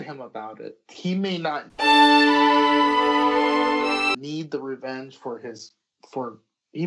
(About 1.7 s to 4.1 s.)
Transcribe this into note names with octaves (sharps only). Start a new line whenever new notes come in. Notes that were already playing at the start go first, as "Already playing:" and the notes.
D4 A4 A5
B5
B3 D4 A4
C6
G4 E6